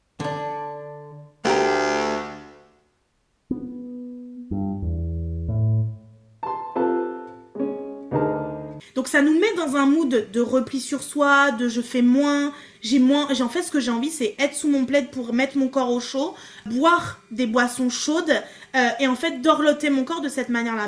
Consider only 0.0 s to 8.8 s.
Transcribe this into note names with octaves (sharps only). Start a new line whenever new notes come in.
D3 D4
D2 A3 G4 A#4
B3
G2
E2
A2
A5 C6
C4 F4 G4 A4 B4 A5
G#3 C#4
D2 D3 D#4 G#4 A#4 A5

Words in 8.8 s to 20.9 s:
Donc ça nous met dans un mood de repli sur soi, de je fais moins, j'ai moins, j'ai en fait ce que j'ai envie c'est être sous mon plaid pour mettre mon corps au chaud, boire des boissons chaudes euh, et en fait dorloter mon corps de cette manière-là.